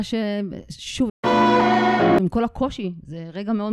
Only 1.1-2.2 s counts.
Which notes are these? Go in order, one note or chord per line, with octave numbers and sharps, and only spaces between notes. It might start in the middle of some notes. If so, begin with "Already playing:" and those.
B2 A3 D4 F4 B4
F#4
A2 F3 G#3 C#4 F4